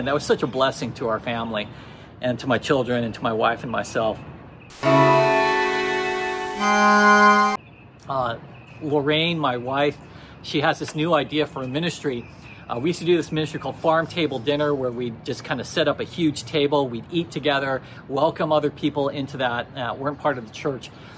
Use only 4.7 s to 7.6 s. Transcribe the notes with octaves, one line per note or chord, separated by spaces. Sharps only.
C#3 A3 E4 F#4
G#3 G5 C6